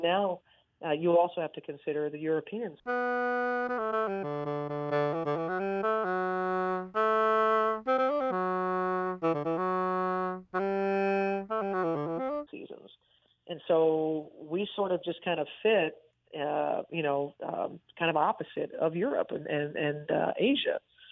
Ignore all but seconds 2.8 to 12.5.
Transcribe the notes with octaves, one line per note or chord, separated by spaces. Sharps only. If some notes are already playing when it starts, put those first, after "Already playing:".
B3
B3
A3
A3
G3
D3
D3
D3
D3
E3
D3
E3
F#3
G3
A3
F#3
A3
C4
C4
D4
C4
F#3
E3
D3
E3
F#3
F#3
G3
A3
G3
F#3
E3
D3
E3
C4
D4